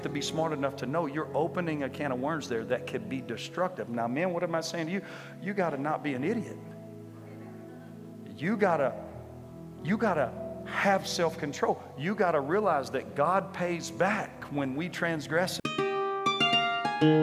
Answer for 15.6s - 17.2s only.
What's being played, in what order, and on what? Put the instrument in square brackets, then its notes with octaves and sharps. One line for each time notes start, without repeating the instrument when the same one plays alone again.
[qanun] D#5
G4
D6
F5
A#5
G#5
D#3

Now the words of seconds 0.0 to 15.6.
to be smart enough to know you're opening a can of worms there that could be destructive. Now, man, what am I saying to you? You got to not be an idiot. You got to you got to have self-control. You got to realize that God pays back when we transgress